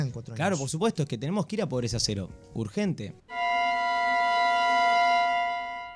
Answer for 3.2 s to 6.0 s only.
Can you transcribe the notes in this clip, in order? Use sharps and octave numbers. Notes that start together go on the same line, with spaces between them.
F5 B5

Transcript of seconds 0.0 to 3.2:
en cuatro años. Claro, por supuesto, es que tenemos que ir a pobreza cero, urgente.